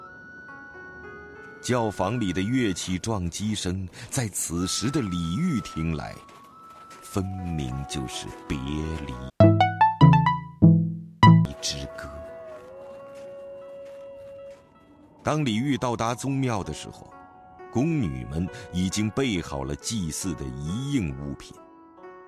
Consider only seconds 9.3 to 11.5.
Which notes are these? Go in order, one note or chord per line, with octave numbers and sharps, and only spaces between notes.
G#2 E3 E5
F#5
A5
E2 C#3 E3 B5
A5
B5
G#2 E3
A2 E3 B5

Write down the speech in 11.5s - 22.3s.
之歌。当李煜到达宗庙的时候，宫女们已经备好了祭祀的一应物品。